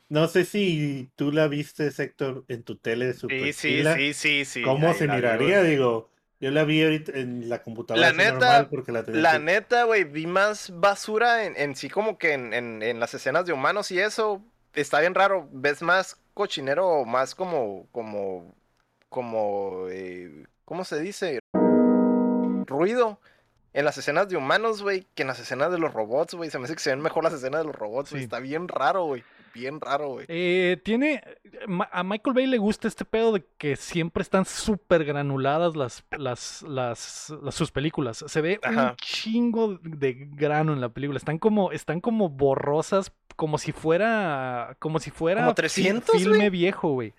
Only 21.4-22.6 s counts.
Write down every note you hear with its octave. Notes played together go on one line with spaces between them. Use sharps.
G3 B3 D#4 G#4 A#4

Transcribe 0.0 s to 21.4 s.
No sé si tú la viste, Héctor, en tu tele de Super Sí, sí, Chila. sí, sí, sí. ¿Cómo ahí se vi, miraría? Digo, yo la vi ahorita en la computadora La neta, normal porque la tenía La aquí. neta, güey, vi más basura en, en sí como que en, en- en las escenas de humanos y eso. Está bien raro. Ves más cochinero, más como, como, como, eh, ¿cómo se dice?